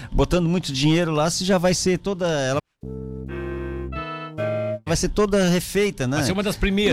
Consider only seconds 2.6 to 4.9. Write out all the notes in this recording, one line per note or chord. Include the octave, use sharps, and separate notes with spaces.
C2 A4
G#2 C3 D#3 F4
D#3 B3 A4 E5
A2 F3 G3 G#4 D#5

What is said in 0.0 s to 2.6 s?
botando muito dinheiro lá se já vai ser toda, ela é.